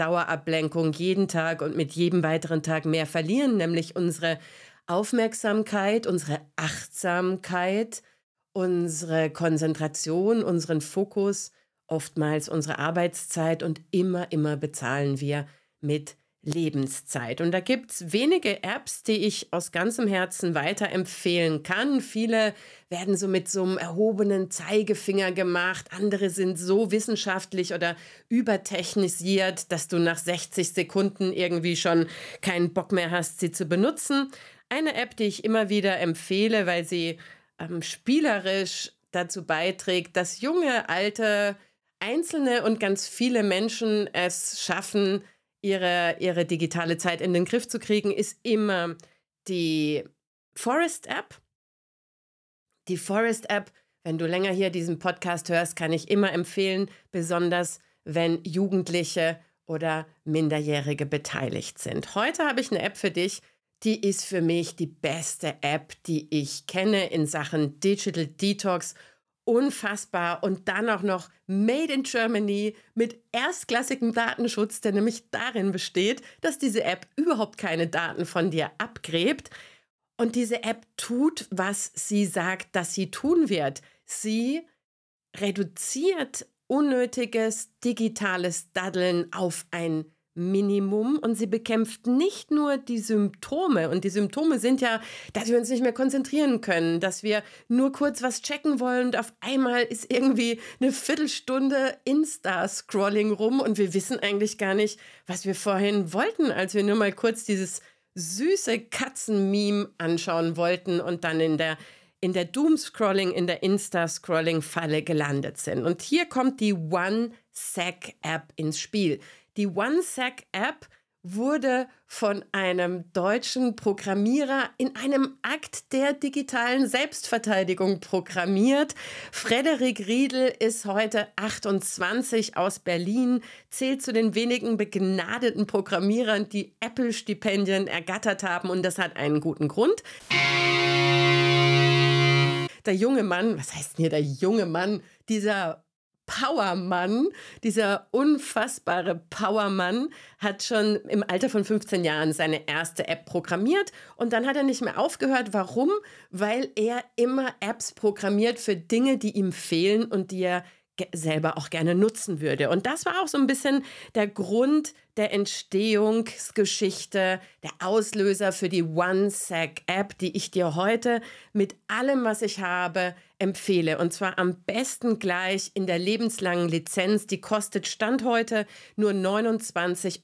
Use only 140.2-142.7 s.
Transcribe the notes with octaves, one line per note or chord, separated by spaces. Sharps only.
C#3 F4